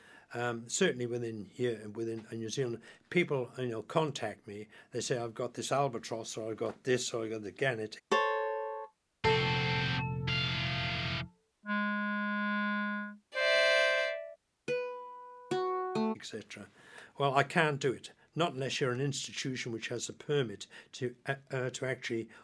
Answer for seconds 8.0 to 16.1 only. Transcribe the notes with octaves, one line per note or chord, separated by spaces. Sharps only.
A4 C5 C#5
F1 A#2 C4 F#4 A4
E3 F5
G#3
C5 D5 E5
B4
F#4
A3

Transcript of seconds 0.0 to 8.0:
Um, certainly within here and within uh, New Zealand, people you know contact me. They say I've got this albatross, or I've got this, or I've got the gannet,